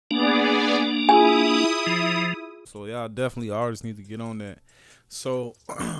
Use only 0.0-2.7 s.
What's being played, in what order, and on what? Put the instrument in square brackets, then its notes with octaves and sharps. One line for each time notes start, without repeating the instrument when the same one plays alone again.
[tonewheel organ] A#3 D4 [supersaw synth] B3 G#4 D5
[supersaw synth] E4 D#6 [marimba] F4 G#4 [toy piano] G#5
[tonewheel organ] F3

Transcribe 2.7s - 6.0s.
So y'all definitely artists need to get on that. So